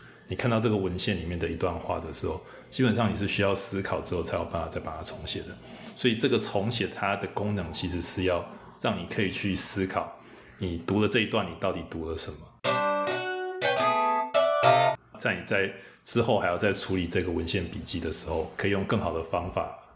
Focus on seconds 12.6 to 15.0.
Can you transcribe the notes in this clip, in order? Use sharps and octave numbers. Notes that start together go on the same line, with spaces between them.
G3 D4 C5
F#4 F#5
B4 C#5 G5
A3 B3 G#4
D5 E5 F#5
C3 D#4 F4 A4